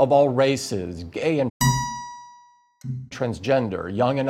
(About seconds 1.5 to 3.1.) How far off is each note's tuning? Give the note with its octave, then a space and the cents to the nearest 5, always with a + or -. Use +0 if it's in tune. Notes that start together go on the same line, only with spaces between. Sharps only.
B5 -35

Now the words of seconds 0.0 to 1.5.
of all races, gay and